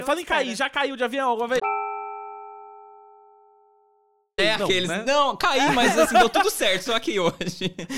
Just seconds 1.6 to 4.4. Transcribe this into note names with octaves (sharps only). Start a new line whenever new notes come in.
G#4 G5 A5 E6 D7 E7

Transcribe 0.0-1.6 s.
É, fala em cair, já caiu de avião alguma vez?